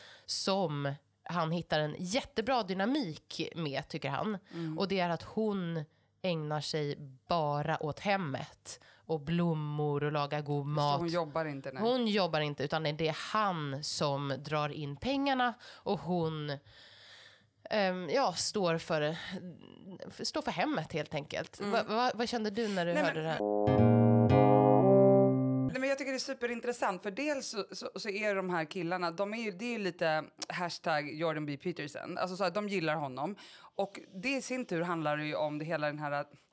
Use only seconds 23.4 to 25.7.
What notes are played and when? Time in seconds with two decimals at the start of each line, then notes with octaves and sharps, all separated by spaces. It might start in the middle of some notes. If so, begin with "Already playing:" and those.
Already playing: G#2
23.67 C3
23.78 A#2
24.29 G#2 C3
24.81 G3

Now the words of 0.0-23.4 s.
som han hittar en jättebra dynamik med, tycker han. Mm. Och det är att hon ägnar sig bara åt hemmet och blommor och lagar god mat. Så hon jobbar inte? Nej. Hon jobbar inte, utan det är han som drar in pengarna och hon um, ja, står, för, står för hemmet helt enkelt. Mm. Va, va, vad kände du när du nej, hörde men, det här?